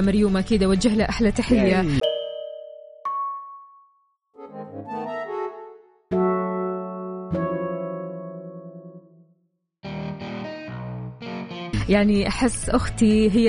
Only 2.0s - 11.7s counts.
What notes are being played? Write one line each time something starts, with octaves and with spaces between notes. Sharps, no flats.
A#4 D5 D#5 F#7 G7
C#6
B3 C#4 G#4 A4
D#3 G#3 C4
G#2 C#3
D#3 A3 B3 A5
E5 A#5
F#4 G#4 A4
F#3 F#4 A4 E5
E3 F3 E4 C#5
D#2 G3
A#2 G3
D#4
B1
F#3 A#3
F3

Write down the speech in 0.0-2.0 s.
مريومة كذا اوجه لها أحلى تحية.